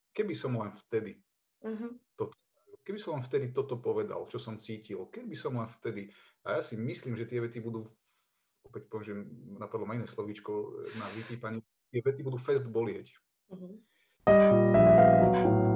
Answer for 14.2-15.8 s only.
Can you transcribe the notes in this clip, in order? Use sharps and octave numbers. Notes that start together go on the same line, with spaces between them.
G3 D#5
A#2
A#1 E5
E5
B3 F5
F#3
A2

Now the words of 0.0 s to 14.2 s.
Keby som len vtedy uh-huh. toto, keby som len vtedy toto povedal, čo som cítil, keby som len vtedy. A ja si myslím, že tie vety budú, opäť poviem, že napadlo ma iné slovíčko na vytýpanie, tie vety budú fest bolieť. Uh-huh.